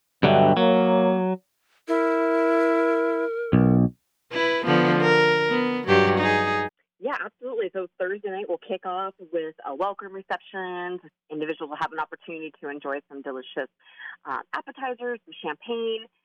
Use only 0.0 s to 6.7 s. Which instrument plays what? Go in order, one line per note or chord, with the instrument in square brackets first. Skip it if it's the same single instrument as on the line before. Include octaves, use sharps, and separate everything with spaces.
[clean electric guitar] G2 D3 F#3 [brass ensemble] B2 E5 G5
[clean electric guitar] F#3 [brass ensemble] A#3 C#5
[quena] E4 [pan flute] A#4
[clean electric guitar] B1
[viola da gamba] E4 B4
D3 F3 B3
A#4
B3
G2 F#3 G4
D#4 G#4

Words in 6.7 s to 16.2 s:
Yeah, absolutely. So Thursday night we'll kick off with a welcome reception. Individuals will have an opportunity to enjoy some delicious uh, appetizers, some champagne,